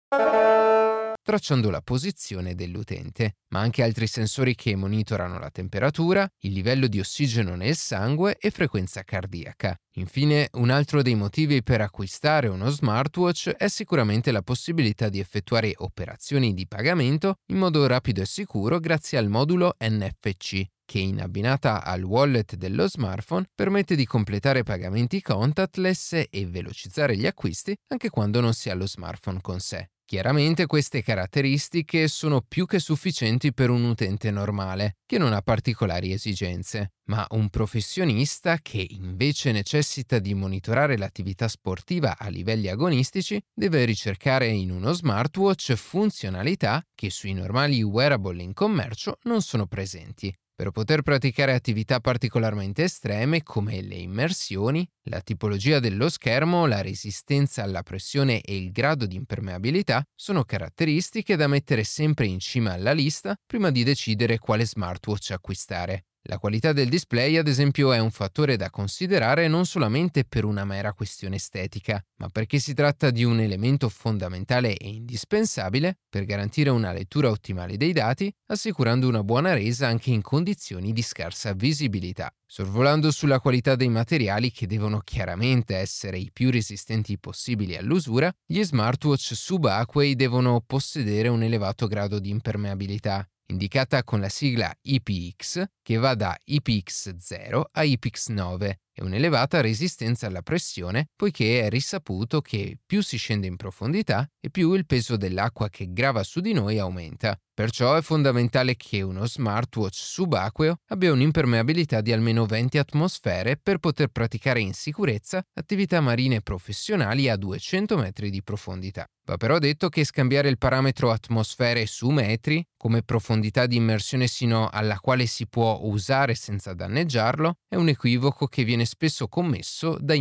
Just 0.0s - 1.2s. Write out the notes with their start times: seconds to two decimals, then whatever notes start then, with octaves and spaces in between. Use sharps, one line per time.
0.12 C#4
0.19 A3
0.26 D#4
0.32 A3